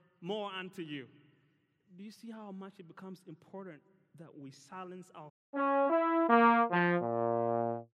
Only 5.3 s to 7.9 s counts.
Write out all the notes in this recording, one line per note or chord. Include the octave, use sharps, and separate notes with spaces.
C#4
E4
A#3
F3
A#2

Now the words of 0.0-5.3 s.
more unto you. Do you see how much it becomes important that we silence our